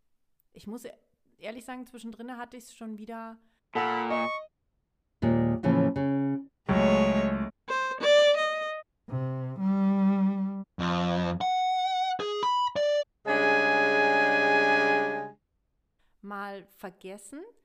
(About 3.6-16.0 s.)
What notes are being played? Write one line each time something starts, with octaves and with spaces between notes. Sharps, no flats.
A#2 A4 F#5 B5 E6
D#5 C#6
D#2 A#2 G#3
A2 C#3 E3 F3 A#3
C#3
C#2 F#3 G#3 A3 C#5
C5
D5
D#5
C3
G3
F2
F#5
G#4
B5
D5
C#3 G3 G#3 D4 G#5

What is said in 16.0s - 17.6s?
mal vergessen.